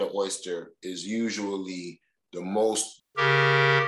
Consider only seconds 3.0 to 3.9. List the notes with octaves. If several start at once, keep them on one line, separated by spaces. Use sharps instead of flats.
C#3 G4 A#4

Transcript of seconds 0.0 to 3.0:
the oyster is usually the most